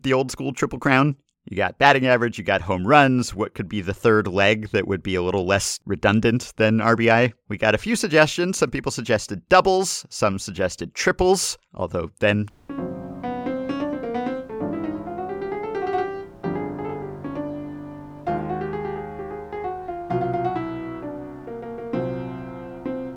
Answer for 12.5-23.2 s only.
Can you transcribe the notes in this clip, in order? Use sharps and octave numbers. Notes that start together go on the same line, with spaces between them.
C#4
G#1 F#2 C#3 F#3 C4
B3
C4
C#4
D4
C4
A#3
B3
C4
A3
A1 G2 E3 G#3 D4
E4
D#4
E4
F4
F#4
G4
G4
G#4
A4
G4
F#4
G4
F#4
G4
G1 F2 D3 G3 G4
G#4
G#4
A4
G#4
G4
C#4
D4
D#2 D#3 G#3 F4
F4
F#4
G4
G#4
G4
G#4
G4
G#4
G#4
F#4
F4
C2 B2 F#3 F4
F4
F4
F#4
E4
D4
A#3
A#3
A#3
C2 A#2 F#3 C4
C4